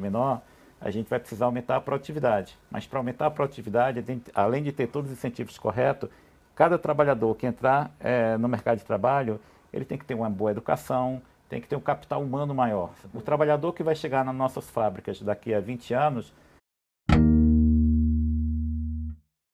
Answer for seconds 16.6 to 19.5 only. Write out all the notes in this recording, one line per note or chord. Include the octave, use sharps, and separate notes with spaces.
D#2 A#3